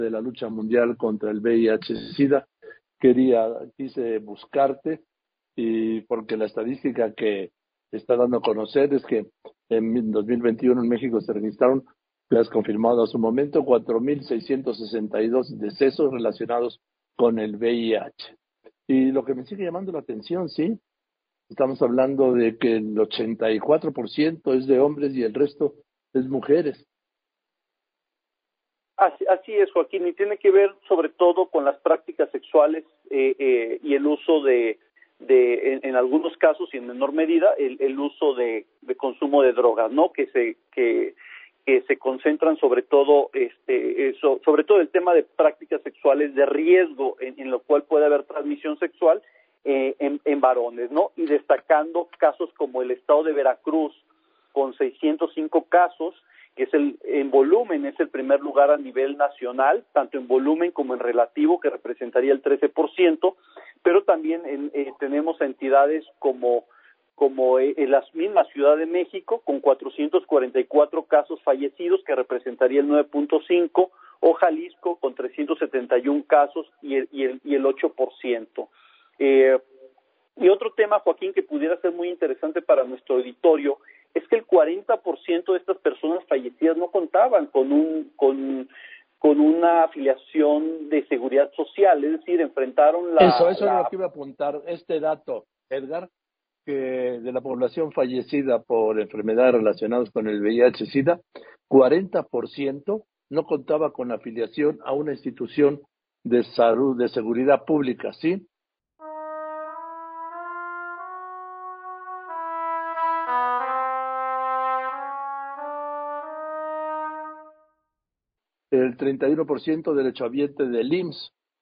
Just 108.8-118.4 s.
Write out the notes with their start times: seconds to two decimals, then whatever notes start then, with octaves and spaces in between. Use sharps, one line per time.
109.01 D#4
109.66 E4
110.31 F4
110.98 F#4
112.28 E4
112.95 E4
113.27 B3
113.60 C4
114.91 C#4
115.57 D4
116.22 D#4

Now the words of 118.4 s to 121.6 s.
El 31% derechohabiente del IMSS